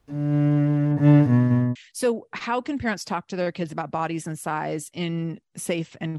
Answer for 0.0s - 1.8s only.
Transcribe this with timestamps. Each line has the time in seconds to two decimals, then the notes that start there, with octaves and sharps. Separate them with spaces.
0.12 D3
1.00 D3
1.29 B2